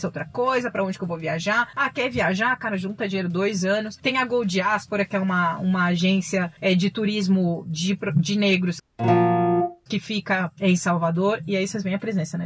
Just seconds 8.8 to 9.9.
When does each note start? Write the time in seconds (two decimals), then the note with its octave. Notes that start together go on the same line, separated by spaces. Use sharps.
8.99 A#2
9.03 F#3
9.08 F3